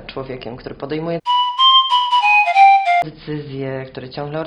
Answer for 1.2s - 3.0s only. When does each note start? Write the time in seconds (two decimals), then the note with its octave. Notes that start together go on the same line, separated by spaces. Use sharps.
1.26 B5
1.57 C6
1.90 B5
2.10 B5
2.21 G#5
2.45 F5
2.53 G5
2.85 F5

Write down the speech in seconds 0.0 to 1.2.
człowiekiem, który podejmuje